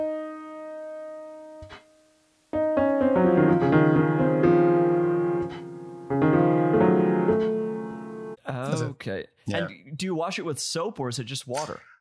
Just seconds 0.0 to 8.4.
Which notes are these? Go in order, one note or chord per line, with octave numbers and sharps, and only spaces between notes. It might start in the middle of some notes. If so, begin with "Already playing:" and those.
Already playing: D#4
D#4
C#4
C4
F#3
F3
D#3
F3
C#3
D#3
D#3
C4
F3
C#3
D#3
F3
A3
F#3
A3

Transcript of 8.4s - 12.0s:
Okay. Yeah. And do you wash it with soap or is it just water?